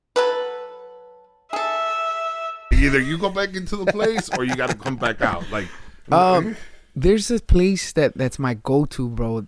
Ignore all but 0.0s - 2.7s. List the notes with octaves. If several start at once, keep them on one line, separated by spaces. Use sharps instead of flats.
F#3 A4 B4
G#4 A4 E5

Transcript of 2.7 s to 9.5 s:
Like either you go back into the place or you got to come back out. Like Um, there's a place that that's my go-to, bro.